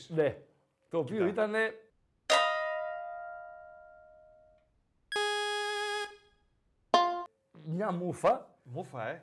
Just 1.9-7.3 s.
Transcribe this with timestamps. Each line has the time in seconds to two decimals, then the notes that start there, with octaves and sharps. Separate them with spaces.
2.30 D#5 F5 B5
5.12 G#4 G#6
6.94 F4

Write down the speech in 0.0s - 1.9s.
Ναι. Το οποίο ήταν